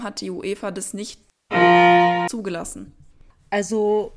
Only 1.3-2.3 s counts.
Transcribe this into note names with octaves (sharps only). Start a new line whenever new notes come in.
F3 A#4